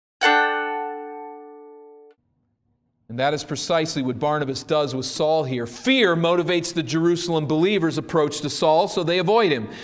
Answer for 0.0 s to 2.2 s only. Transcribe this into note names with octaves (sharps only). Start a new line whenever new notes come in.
D4 A4 F#5 G5